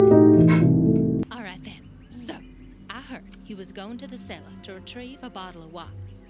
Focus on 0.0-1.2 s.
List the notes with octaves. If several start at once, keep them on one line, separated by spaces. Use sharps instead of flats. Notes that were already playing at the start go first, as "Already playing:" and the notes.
Already playing: A2 A3 F#4 G4
A2 D#4
E3
C2
A3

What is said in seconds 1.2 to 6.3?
All right then. So, I heard he was going to the cellar to retrieve a bottle of wine.